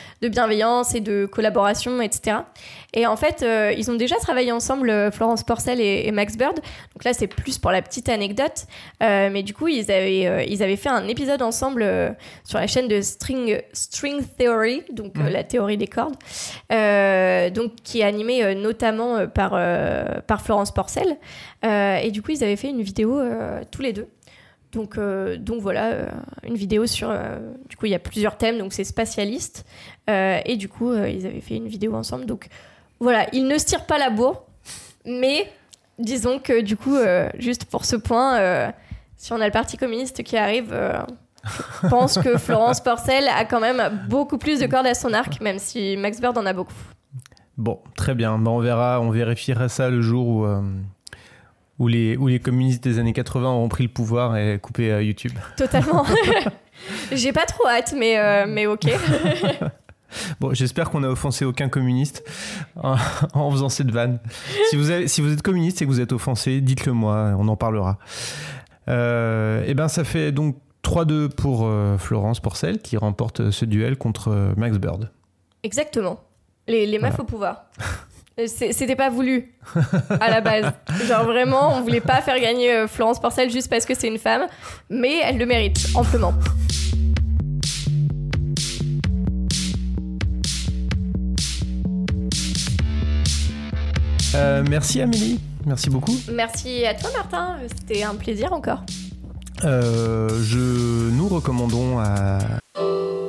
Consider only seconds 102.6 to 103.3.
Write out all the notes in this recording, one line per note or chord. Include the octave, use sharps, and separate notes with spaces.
F2 E3 G3 C4 D5